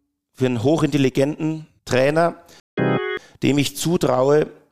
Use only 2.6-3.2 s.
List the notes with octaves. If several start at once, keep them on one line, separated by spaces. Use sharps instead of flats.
C3 E3 G3 C4 D#4 F#4 G#4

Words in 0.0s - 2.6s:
für einen hochintelligenten Trainer,